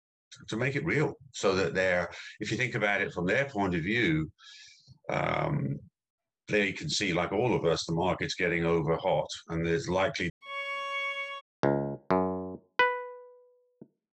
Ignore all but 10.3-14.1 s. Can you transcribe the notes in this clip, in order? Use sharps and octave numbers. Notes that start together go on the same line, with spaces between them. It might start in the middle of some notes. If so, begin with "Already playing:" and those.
C#5 C#6
C#2
F#2
B4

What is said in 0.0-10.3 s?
to make it real. So that they're, if you think about it from their point of view, um, they can see, like all of us, the market's getting over hot, and there's likely